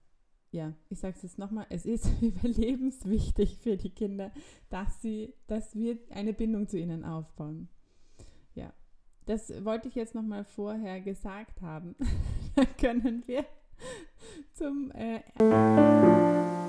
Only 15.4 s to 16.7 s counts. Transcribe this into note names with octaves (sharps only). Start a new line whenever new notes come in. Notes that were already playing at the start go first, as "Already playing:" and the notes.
Already playing: A3
A2
D4
F3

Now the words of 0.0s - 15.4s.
ja, ich sage es jetzt nochmal, es ist überlebenswichtig für die Kinder, dass sie, dass wir eine Bindung zu ihnen aufbauen. Das wollte ich jetzt nochmal vorher gesagt haben. dann können wir zum äh,